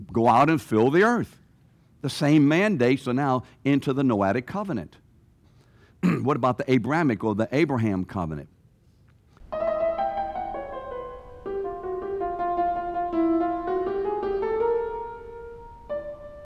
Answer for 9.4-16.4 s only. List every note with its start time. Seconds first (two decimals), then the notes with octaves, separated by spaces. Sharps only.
9.52 D#5
9.60 E5
9.67 D#5
9.80 E5
9.98 G5
10.17 G5
10.35 F#5
10.54 C#5
10.72 C5
10.91 B4
11.46 G4
11.64 F4
11.83 F#4
12.02 G4
12.21 F4
12.39 F4
12.57 F4
12.76 F4
12.94 F4
13.13 E4
13.40 F4
13.67 F#4
13.86 G4
14.04 G#4
14.23 G4
14.42 A4
14.60 A#4
15.89 D5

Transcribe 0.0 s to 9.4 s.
go out and fill the earth. The same mandates are now into the Noahic covenant. what about the Abrahamic or the Abraham covenant?